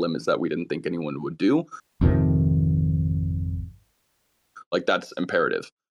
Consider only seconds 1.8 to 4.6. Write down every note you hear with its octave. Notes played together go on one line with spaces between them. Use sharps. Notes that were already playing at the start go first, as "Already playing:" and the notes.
G#1 F2 C3 D#3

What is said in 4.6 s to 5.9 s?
Like that's imperative.